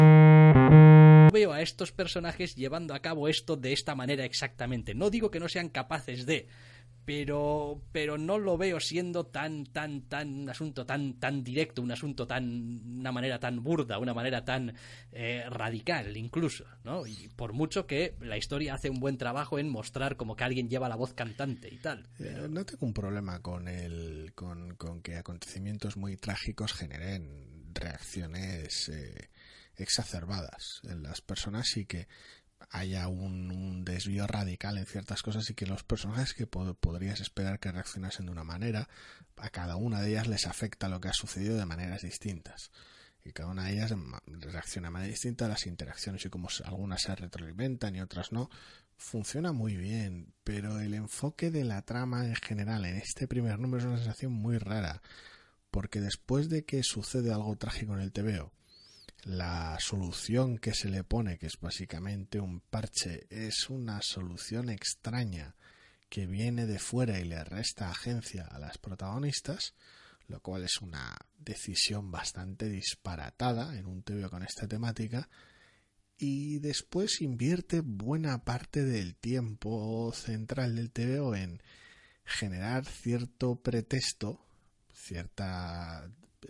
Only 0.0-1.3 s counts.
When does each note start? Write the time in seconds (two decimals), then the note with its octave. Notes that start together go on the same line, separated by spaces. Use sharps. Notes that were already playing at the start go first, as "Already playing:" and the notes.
Already playing: D#3
0.55 C3
0.71 D#3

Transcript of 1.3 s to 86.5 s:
veo a estos personajes llevando a cabo esto de esta manera exactamente. No digo que no sean capaces de, pero pero no lo veo siendo tan tan tan un asunto tan tan directo un asunto tan una manera tan burda una manera tan eh, radical incluso no y por mucho que la historia hace un buen trabajo en mostrar como que alguien lleva la voz cantante y tal eh, no tengo un problema con el con, con que acontecimientos muy trágicos generen reacciones eh, exacerbadas en las personas y que haya un, desvío radical en ciertas cosas y que los personajes que podrías esperar que reaccionasen de una manera, a cada una de ellas les afecta lo que ha sucedido de maneras distintas. Y cada una de ellas reacciona de manera distinta a las interacciones y como algunas se retroalimentan y otras no, funciona muy bien, pero el enfoque de la trama en general en este primer número es una sensación muy rara, porque después de que sucede algo trágico en el TVO, la solución que se le pone, que es básicamente un parche, es una solución extraña que viene de fuera y le resta agencia a las protagonistas, lo cual es una decisión bastante disparatada en un TV con esta temática, y después invierte buena parte del tiempo central del TVO en generar cierto pretexto, cierta,